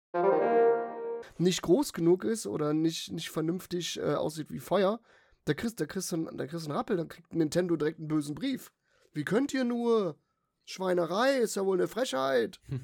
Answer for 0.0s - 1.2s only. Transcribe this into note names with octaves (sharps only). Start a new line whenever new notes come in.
F3
G3
D#3
A#3